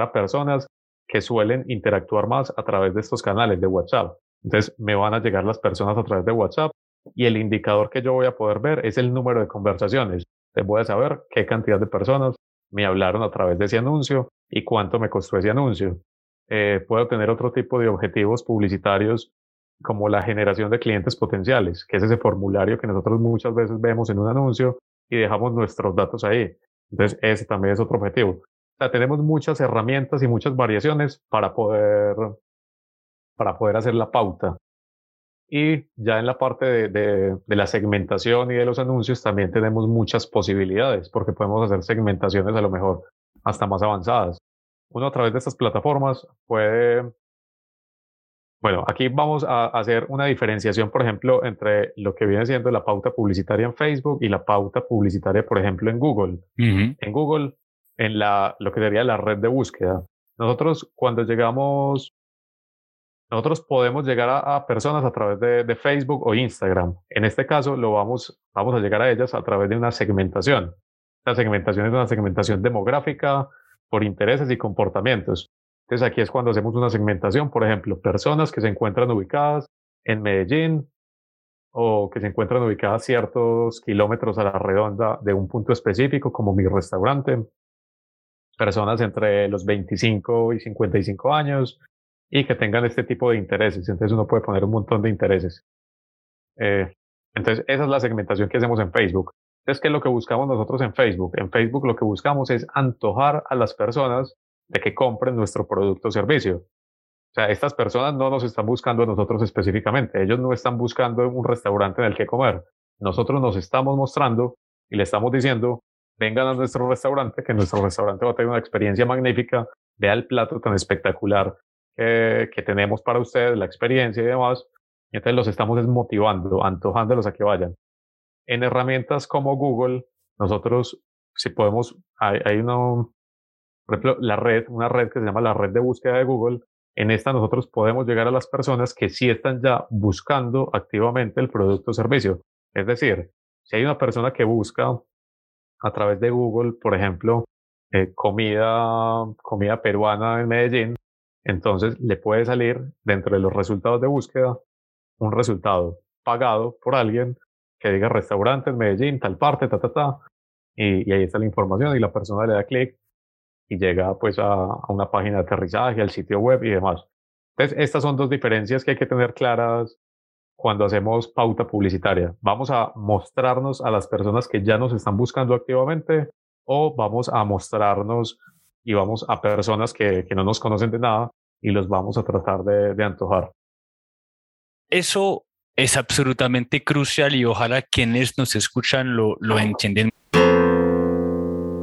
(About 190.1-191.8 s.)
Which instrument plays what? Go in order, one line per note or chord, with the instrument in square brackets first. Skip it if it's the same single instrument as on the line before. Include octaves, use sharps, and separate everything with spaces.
[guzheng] F2 B3 C5 A#5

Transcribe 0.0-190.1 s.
a personas que suelen interactuar más a través de estos canales de WhatsApp. Entonces me van a llegar las personas a través de WhatsApp y el indicador que yo voy a poder ver es el número de conversaciones. Voy a saber qué cantidad de personas me hablaron a través de ese anuncio y cuánto me costó ese anuncio. Eh, puedo tener otro tipo de objetivos publicitarios como la generación de clientes potenciales, que es ese formulario que nosotros muchas veces vemos en un anuncio y dejamos nuestros datos ahí. Entonces ese también es otro objetivo tenemos muchas herramientas y muchas variaciones para poder, para poder hacer la pauta. Y ya en la parte de, de, de, la segmentación y de los anuncios también tenemos muchas posibilidades, porque podemos hacer segmentaciones a lo mejor hasta más avanzadas. Uno a través de estas plataformas puede Bueno, aquí vamos a hacer una diferenciación, por ejemplo, entre lo que viene siendo la pauta publicitaria en Facebook y la pauta publicitaria, por ejemplo, en Google. En Google, en la, lo que sería la red de búsqueda. Nosotros, cuando llegamos, nosotros podemos llegar a, personas a través de, Facebook o Instagram. En este caso, lo vamos, vamos a llegar a ellas a través de una segmentación. La segmentación es una segmentación demográfica por intereses y comportamientos. Entonces aquí es cuando hacemos una segmentación, por ejemplo, personas que se encuentran ubicadas en Medellín o que se encuentran ubicadas ciertos kilómetros a la redonda de un punto específico, como mi restaurante, personas entre los 25 y 55 años y que tengan este tipo de intereses. Entonces uno puede poner un montón de intereses. Eh, entonces esa es la segmentación que hacemos en Facebook. Entonces, ¿qué es lo que buscamos nosotros en Facebook? En Facebook lo que buscamos es antojar a las personas de que compren nuestro producto o servicio. O sea, estas personas no nos están buscando a nosotros específicamente. Ellos no están buscando un restaurante en el que comer. Nosotros nos estamos mostrando y le estamos diciendo, vengan a nuestro restaurante, que nuestro restaurante va a tener una experiencia magnífica. Vea el plato tan espectacular que, que tenemos para ustedes, la experiencia y demás. Entonces los estamos desmotivando, antojándolos a que vayan. En herramientas como Google, nosotros, si podemos, hay, hay una, por ejemplo, la red, una red que se llama la red de búsqueda de Google. En esta nosotros podemos llegar a las personas que sí están ya buscando activamente el producto o servicio. Es decir, si hay una persona que busca a través de Google, por ejemplo, eh, comida, comida peruana en Medellín, entonces le puede salir dentro de los resultados de búsqueda un resultado pagado por alguien que diga restaurante en Medellín, tal parte, ta, ta, ta, y, y ahí está la información y la persona le da clic y llega pues a, a, una página de aterrizaje, al sitio web y demás. Entonces, estas son dos diferencias que hay que tener claras cuando hacemos pauta publicitaria. Vamos a mostrarnos a las personas que ya nos están buscando activamente o vamos a mostrarnos y vamos a personas que, que no nos conocen de nada y los vamos a tratar de, de antojar. Eso es absolutamente crucial y ojalá quienes nos escuchan lo, lo entienden